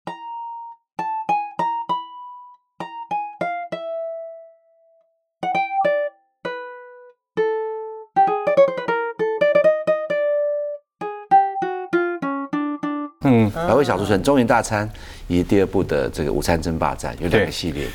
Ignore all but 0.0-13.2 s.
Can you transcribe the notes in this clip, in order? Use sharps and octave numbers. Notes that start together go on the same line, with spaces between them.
A#5
A5
G#5
A#5
B5
A#5
G#5
F5
E5
F#5
G5
D5
B4
A4
G4
G#4
D5
C#5
C5
B4
A#4
A4
D5
D5
D#5
D#5
D5
G#4
G4
F#4
F4
C#4
D4
D4